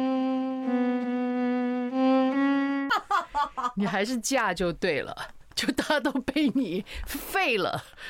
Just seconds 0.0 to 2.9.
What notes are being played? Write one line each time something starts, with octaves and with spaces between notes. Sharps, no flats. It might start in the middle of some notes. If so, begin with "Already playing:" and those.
Already playing: C4
B3
B3
C4
C#4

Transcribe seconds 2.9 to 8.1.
你还是嫁就对了，就他都被你废了。